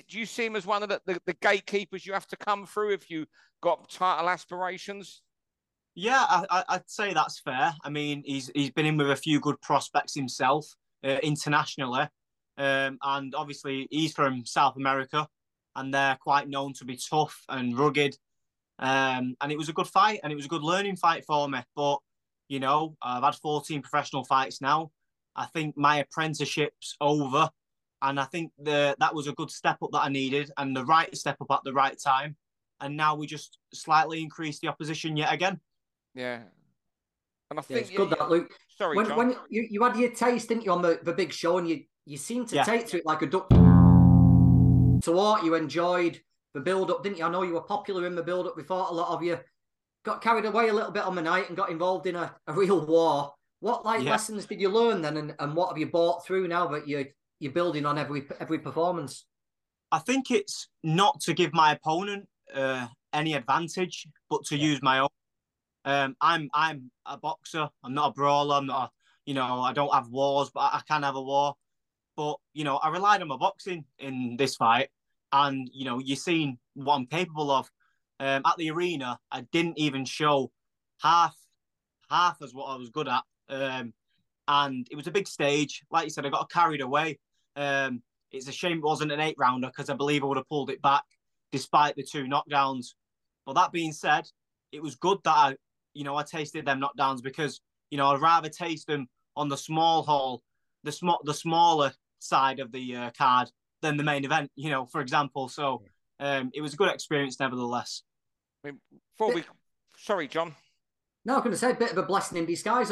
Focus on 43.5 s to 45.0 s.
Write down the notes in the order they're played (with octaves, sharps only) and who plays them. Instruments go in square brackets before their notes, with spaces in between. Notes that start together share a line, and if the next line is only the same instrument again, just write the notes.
[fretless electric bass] B1 F2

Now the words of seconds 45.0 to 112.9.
to water. You enjoyed the build up, didn't you? I know you were popular in the build up. We thought a lot of you got carried away a little bit on the night and got involved in a, a real war. What like yeah. lessons did you learn then, and, and what have you brought through now that you you're building on every every performance? I think it's not to give my opponent uh, any advantage, but to yeah. use my own. Um, I'm I'm a boxer. I'm not a brawler. I'm not. A, you know, I don't have wars, but I, I can have a war. But you know, I relied on my boxing in this fight, and you know, you've seen what I'm capable of. Um, at the arena, I didn't even show half half as what I was good at. Um, and it was a big stage. Like you said, I got carried away. Um, it's a shame it wasn't an eight rounder because I believe I would have pulled it back despite the two knockdowns. But that being said, it was good that I, you know, I tasted them knockdowns because, you know, I'd rather taste them on the small hall, the small, the smaller side of the uh, card than the main event. You know, for example. So um, it was a good experience, nevertheless. I mean, before we, sorry, John. No, I'm going to say a bit of a blessing in disguise,